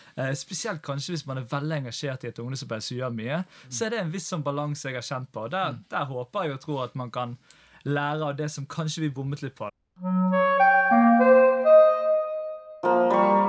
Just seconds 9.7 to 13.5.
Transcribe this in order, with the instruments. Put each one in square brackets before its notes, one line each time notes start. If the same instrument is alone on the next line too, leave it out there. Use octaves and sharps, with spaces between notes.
[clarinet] F#3
C#5
G5
A#3
C5
D#5
[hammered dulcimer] F3 A#3
G3 C#6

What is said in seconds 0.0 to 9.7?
Eh, spesielt kanskje hvis man er veldig engasjert i et ungdomsarbeid som gjør mye. Så er det en viss sånn balanse jeg har kjent på. Der, der håper jeg og tror at man kan lære av det som kanskje vi bommet litt på.